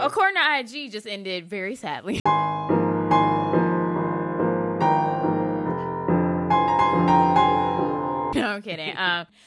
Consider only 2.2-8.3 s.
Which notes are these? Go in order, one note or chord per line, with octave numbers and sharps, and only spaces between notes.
G#1 G#5 C6
G#2 F3 A#3
G#1 G#5 C6
G#2 F3 A#3
G#1
G#2 F3 A#3
G#1 G5 A#5
G#2 F3 A#3
F1
F2 D3 F3
F1 G#5 C6
A#5
G#5 C6
F2 D3 F3
G5 A#5
F1 G#5 C6
F2 D3 F3